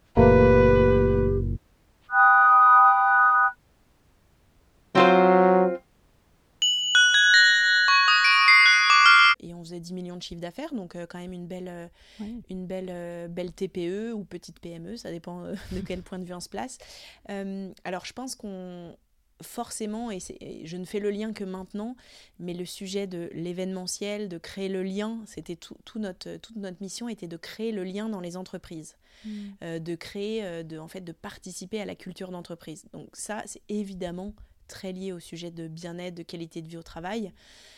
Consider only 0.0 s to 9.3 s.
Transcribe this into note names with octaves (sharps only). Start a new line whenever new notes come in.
F#1 A#2 E3 A3 A#3 G4 B4
G5 B5 D#6 F#6
F#3 C4 F4 C5
F#7
F#6
G#6
A#6
C#6
D#6
D7
C7
F#6
D6
F6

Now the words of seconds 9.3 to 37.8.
et, on faisait 10 millions de chiffres d'affaires, donc quand même une belle, une belle, belle TPE ou petite PME, ça dépend de quel point de vue on se place. alors, je pense qu'on forcément, et, je ne fais le lien que maintenant, mais le sujet de l'événementiel, de créer le lien, c'était tout, notre, toute notre mission était de créer le lien dans les entreprises, mm. euh, de créer, euh, de, en fait, de participer à la culture d'entreprise. Donc ça, c'est évidemment très lié au sujet de bien-être, de qualité de vie au travail,